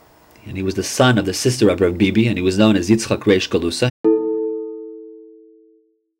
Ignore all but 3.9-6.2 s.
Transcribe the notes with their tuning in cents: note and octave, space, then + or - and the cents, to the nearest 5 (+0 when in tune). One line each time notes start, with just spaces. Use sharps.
E4 -25 A4 +0